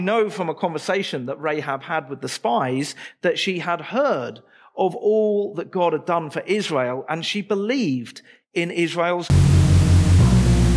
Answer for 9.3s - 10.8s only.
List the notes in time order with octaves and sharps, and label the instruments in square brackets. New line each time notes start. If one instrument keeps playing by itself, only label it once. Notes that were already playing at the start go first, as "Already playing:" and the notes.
Already playing: [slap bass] F#1 F2 C#3
D#3
B1 A#2 F3
F#3
F3